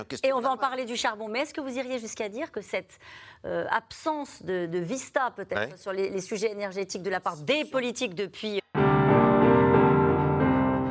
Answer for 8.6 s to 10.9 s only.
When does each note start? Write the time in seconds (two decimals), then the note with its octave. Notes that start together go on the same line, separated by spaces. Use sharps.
8.75 D2 C3 G3 D4
9.08 A#1 A#2 G3 D4
9.40 F2 C3 G3 A#3 D4
9.73 F2 D3 G3 A#3
10.07 F1 F2 D3 G3
10.40 C2 C3 G3 C4
10.74 C3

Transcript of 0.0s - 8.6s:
question. Et on va en parler du charbon. Mais est-ce que vous iriez jusqu'à dire que cette euh, absence de, vista, peut-être, sur les, sujets énergétiques de la part des politiques depuis